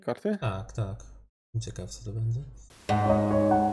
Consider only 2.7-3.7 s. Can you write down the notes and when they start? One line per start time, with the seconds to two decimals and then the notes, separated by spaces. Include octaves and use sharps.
2.89 G#2 F#5
3.06 C#5
3.09 D#5
3.31 C#5
3.51 F#5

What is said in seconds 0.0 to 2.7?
karty? Tak, tak. Ciekaw co to będzie.